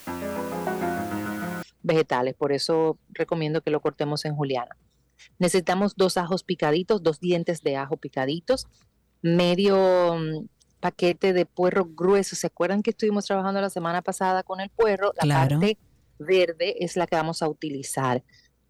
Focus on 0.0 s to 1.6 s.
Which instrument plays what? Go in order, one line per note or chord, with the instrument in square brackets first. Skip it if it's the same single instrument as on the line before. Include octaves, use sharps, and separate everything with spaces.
[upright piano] F2
G#3 D5
F2 B4
F3 G#4
G#3 F#4
F2 F4
G#2 F4
G#2
G#2
F3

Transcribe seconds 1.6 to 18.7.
vegetales. Por eso recomiendo que lo cortemos en juliana. Necesitamos dos ajos picaditos, dos dientes de ajo picaditos, medio mm, paquete de puerro grueso. ¿Se acuerdan que estuvimos trabajando la semana pasada con el puerro? La Claro. parte verde es la que vamos a utilizar.